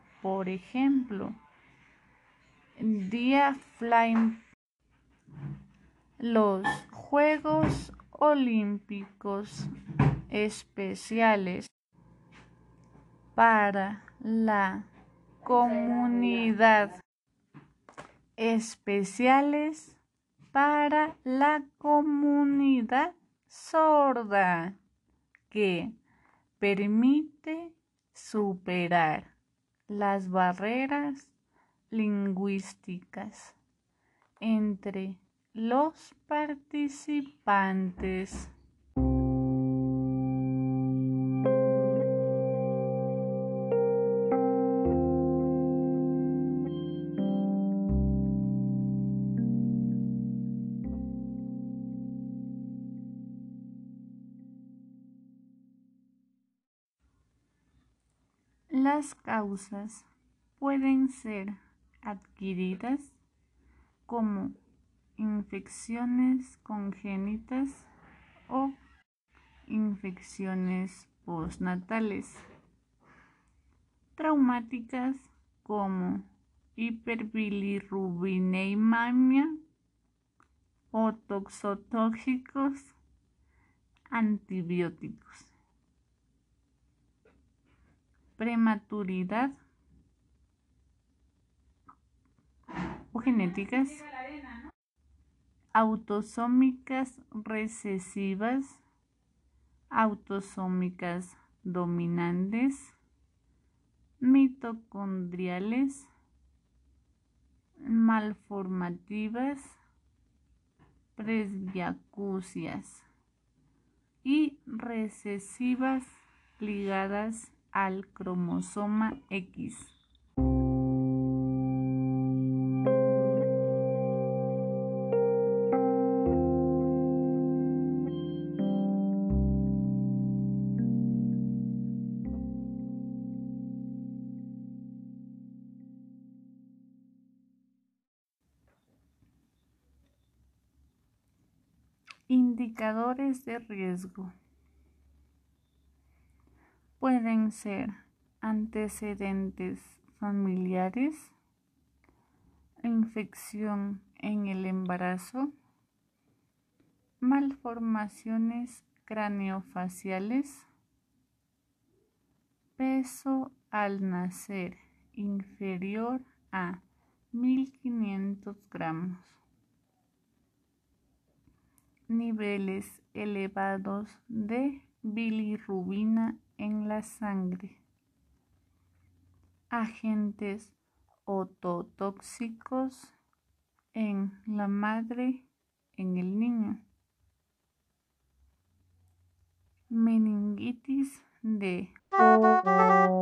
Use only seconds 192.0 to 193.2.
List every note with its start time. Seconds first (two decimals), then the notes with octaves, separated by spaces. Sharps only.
192.13 G4
192.19 A3 F#4
192.43 F#4
192.66 F#3 G4
192.78 A4
192.89 G4